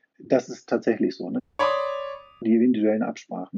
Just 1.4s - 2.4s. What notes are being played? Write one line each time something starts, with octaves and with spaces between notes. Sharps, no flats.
C#5 D5 B5 C6 D6 D#6